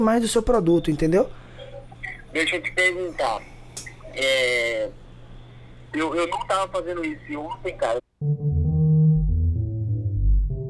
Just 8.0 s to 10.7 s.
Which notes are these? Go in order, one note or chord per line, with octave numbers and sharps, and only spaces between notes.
D3
D3
E2
D#3
F#1
E2
A2
G2
G1
C3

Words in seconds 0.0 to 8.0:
mais do seu produto, entendeu? Deixa eu te perguntar. É, eu, eu não tava fazendo isso e ontem, cara.